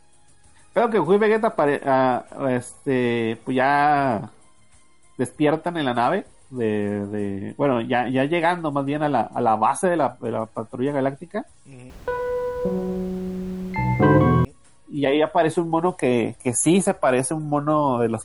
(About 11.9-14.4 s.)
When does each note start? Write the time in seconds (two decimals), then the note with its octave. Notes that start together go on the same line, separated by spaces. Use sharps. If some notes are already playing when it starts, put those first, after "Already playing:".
12.08 B4
12.65 F#3
13.74 B1 A5 C7
14.00 G#2 D3 F#4 C5 B5
14.21 E2 B2 C#6